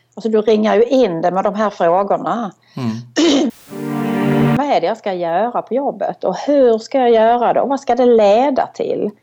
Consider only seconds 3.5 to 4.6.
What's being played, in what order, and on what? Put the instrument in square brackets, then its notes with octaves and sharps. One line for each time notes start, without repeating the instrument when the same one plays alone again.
[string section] D3 G3 A#3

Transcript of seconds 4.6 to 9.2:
vad är det jag ska göra på jobbet och hur ska jag göra det och vad ska det leda till?